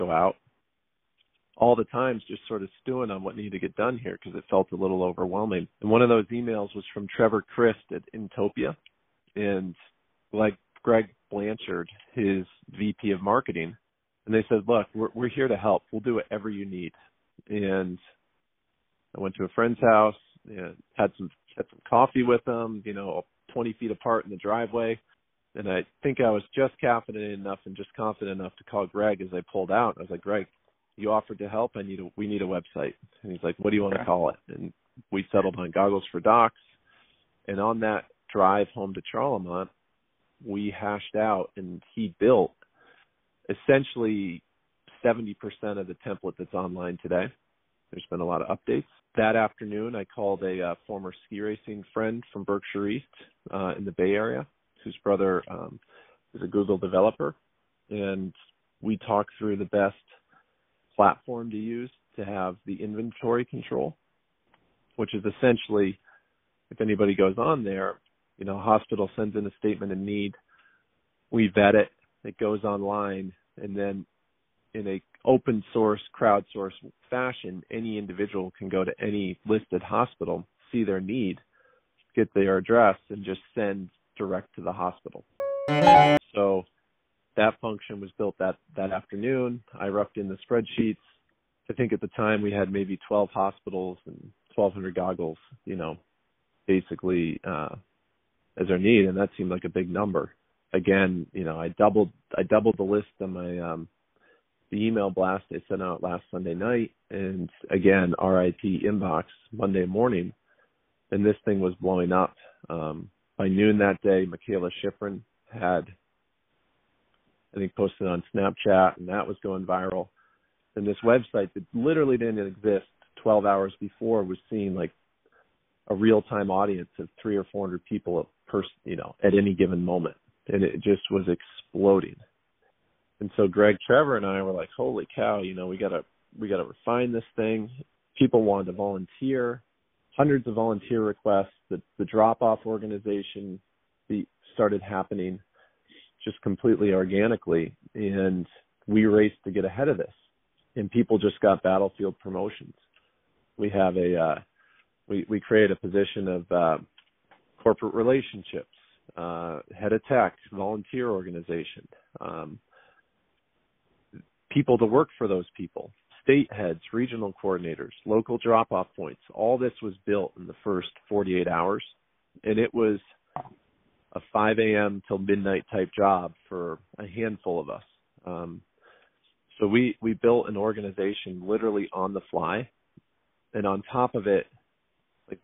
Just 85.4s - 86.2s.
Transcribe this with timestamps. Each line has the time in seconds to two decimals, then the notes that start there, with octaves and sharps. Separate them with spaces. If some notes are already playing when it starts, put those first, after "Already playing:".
Already playing: C#5
85.68 D3
85.82 F3
85.87 G#5
85.94 D3 F#5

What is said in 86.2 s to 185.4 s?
So that function was built that that afternoon. I roughed in the spreadsheets. I think at the time we had maybe 12 hospitals and 1,200 goggles, you know, basically uh, as our need, and that seemed like a big number. Again, you know, I doubled I doubled the list on my um, the email blast they sent out last Sunday night, and again, RIP inbox Monday morning, and this thing was blowing up. Um, by noon that day, Mikaela Shiffrin had, I think, posted on Snapchat, and that was going viral. And this website that literally didn't exist 12 hours before was seeing like a real-time audience of three or 400 people per, you know, at any given moment, and it just was exploding. And so Greg Trevor and I were like, holy cow, you know, we gotta we gotta refine this thing. People wanted to volunteer, hundreds of volunteer requests. The the drop off organization started happening just completely organically, and we raced to get ahead of this. And people just got battlefield promotions. We have a uh, we we create a position of uh, corporate relationships, uh, head of tech, volunteer organization. Um, people to work for those people, state heads, regional coordinators, local drop off points. All this was built in the first 48 hours. And it was a 5 a.m. till midnight type job for a handful of us. Um, so we, we built an organization literally on the fly. And on top of it, like